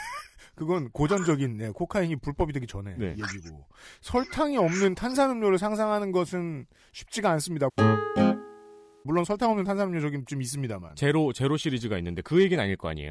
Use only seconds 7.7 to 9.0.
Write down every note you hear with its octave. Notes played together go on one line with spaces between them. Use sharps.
A2 G#4
F3 G#3 C4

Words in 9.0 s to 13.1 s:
물론 설탕 없는 탄산음료 저긴 좀 있습니다만. 제로 제로 시리즈가 있는데 그 얘기는 아닐 거 아니에요.